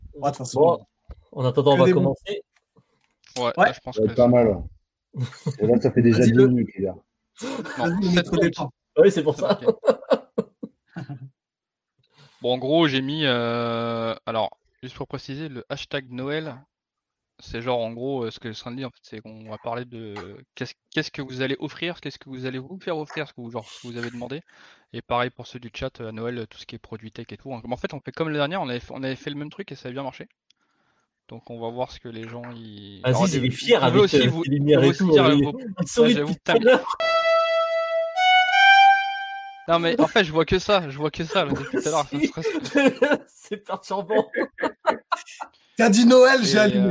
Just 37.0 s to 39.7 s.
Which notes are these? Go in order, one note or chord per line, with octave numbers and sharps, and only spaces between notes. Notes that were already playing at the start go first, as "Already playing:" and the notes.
Already playing: E5
F#5
F#5
G5